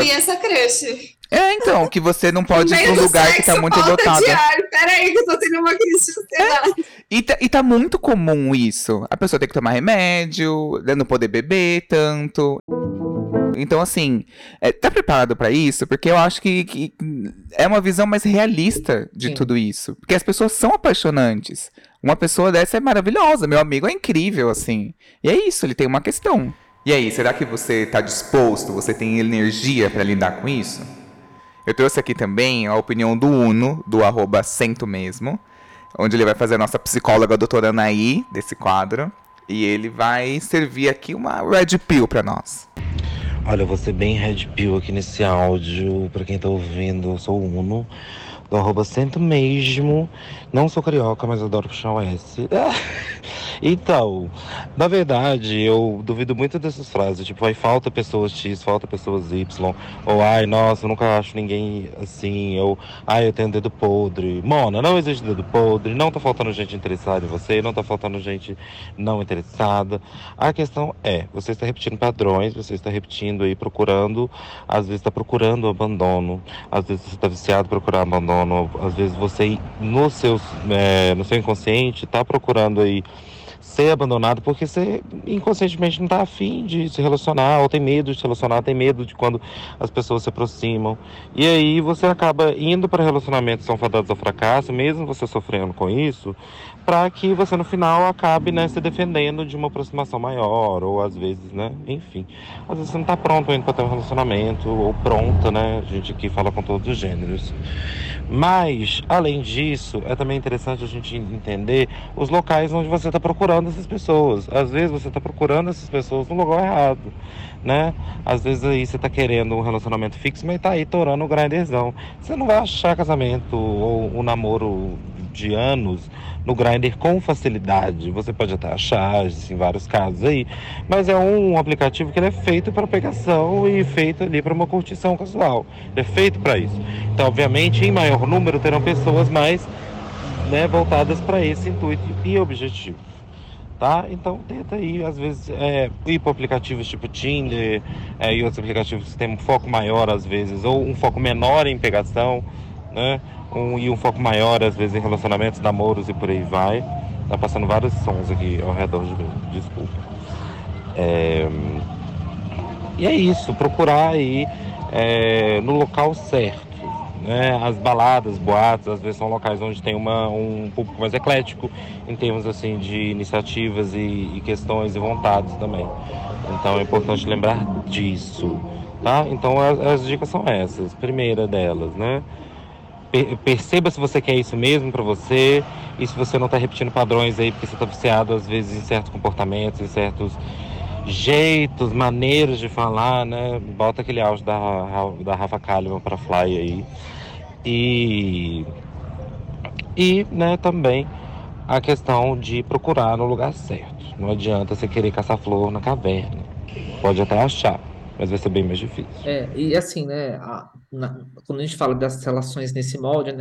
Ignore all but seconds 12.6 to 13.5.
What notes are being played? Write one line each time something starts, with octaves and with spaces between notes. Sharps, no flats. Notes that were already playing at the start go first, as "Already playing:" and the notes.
E3 B3
G2
E3 B3
A2
E3 A3 C4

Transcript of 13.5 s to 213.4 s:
Então, assim, é, tá preparado pra isso? Porque eu acho que, que é uma visão mais realista de Sim. tudo isso. Porque as pessoas são apaixonantes. Uma pessoa dessa é maravilhosa, meu amigo é incrível, assim. E é isso, ele tem uma questão. E aí, será que você está disposto, você tem energia para lidar com isso? Eu trouxe aqui também a opinião do Uno, do arroba Cento Mesmo, onde ele vai fazer a nossa psicóloga a doutora Anaí, desse quadro. E ele vai servir aqui uma Red Pill para nós. Olha, eu vou ser bem red pill aqui nesse áudio. Pra quem tá ouvindo, eu sou o Uno, do arroba cento mesmo. Não sou carioca, mas adoro puxar o S. Então, na verdade, eu duvido muito dessas frases, tipo, ai, falta pessoas X, falta pessoas Y, ou ai, nossa, eu nunca acho ninguém assim, ou ai, eu tenho dedo podre. Mona, não existe dedo podre, não tá faltando gente interessada em você, não tá faltando gente não interessada. A questão é, você está repetindo padrões, você está repetindo aí, procurando, às vezes está procurando abandono, às vezes você está viciado em procurar abandono, às vezes você, no seu, é, no seu inconsciente, está procurando aí ser abandonado porque você inconscientemente não está afim de se relacionar, ou tem medo de se relacionar, tem medo de quando as pessoas se aproximam. E aí você acaba indo para relacionamentos que são fadados ao fracasso, mesmo você sofrendo com isso, para que você no final acabe né, se defendendo de uma aproximação maior, ou às vezes, né, enfim. Às vezes você não está pronto ainda para ter um relacionamento, ou pronta, né? A gente aqui fala com todos os gêneros. Mas, além disso, é também interessante a gente entender os locais onde você está procurando essas pessoas. Às vezes você está procurando essas pessoas no lugar errado, né? Às vezes aí você está querendo um relacionamento fixo, mas está aí torando o grinderzão. Você não vai achar casamento ou um namoro de anos no Grindr com facilidade. Você pode até achar, em vários casos aí, mas é um aplicativo que ele é feito para pegação e feito ali para uma curtição casual. Ele é feito para isso. Então, obviamente, em maior número terão pessoas mais né, voltadas para esse intuito e objetivo. Tá? Então tenta aí, às vezes, é, ir para aplicativos tipo Tinder é, e outros aplicativos que têm um foco maior, às vezes, ou um foco menor em pegação, né? Um, e um foco maior, às vezes, em relacionamentos, namoros e por aí vai. Tá passando vários sons aqui ao redor de mim, desculpa. É, e é isso, procurar aí é, no local certo. Né? As baladas, boates, às vezes são locais onde tem uma, um público mais eclético em termos assim de iniciativas e, e questões e vontades também. Então é importante lembrar disso. Tá? Então as, as dicas são essas. Primeira delas, né? Per- Perceba se você quer isso mesmo pra você e se você não tá repetindo padrões aí porque você tá viciado às vezes em certos comportamentos, em certos jeitos, maneiras de falar, né? Bota aquele áudio da, da Rafa Kalimann pra Fly aí. E, e né, também a questão de procurar no lugar certo. Não adianta você querer caçar flor na caverna. Pode até achar, mas vai ser bem mais difícil. É, e assim, né, a- na- quando a gente fala das relações nesse molde, né,